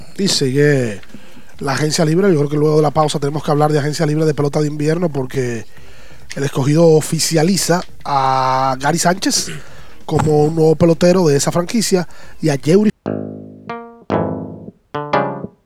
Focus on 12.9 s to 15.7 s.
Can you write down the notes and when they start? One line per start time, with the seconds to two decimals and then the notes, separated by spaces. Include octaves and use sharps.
13.06 G#1
13.70 A#3
14.10 G#1 F2 E3
14.95 D3
15.13 C#3 F3 G3 G#3 D4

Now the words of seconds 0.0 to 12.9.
Y sigue la agencia libre. Yo creo que luego de la pausa tenemos que hablar de agencia libre de pelota de invierno porque el escogido oficializa a Gary Sánchez como un nuevo pelotero de esa franquicia y a Yeuri